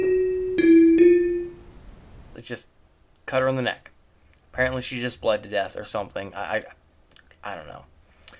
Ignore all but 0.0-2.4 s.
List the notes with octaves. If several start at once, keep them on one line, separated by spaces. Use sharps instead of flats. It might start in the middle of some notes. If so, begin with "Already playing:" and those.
Already playing: F#4
E4
F4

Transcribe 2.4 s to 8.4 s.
It's just cut her in the neck. Apparently, she just bled to death or something. I, I, I don't know.